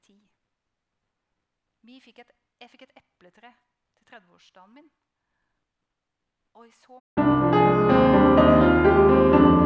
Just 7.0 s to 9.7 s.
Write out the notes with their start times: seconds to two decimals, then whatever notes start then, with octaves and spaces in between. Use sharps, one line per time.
7.17 C2 D4
7.41 F3
7.53 G#4
7.66 G#3
7.89 D#2 C4
8.13 G3 D4
8.36 D#2 D#4
8.61 D#2 F4
8.84 G#3 G4
9.08 D#2 C4
9.32 F2 D4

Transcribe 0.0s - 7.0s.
tid. Fikk et, jeg fikk et epletre til 30-årsdagen min. Og i så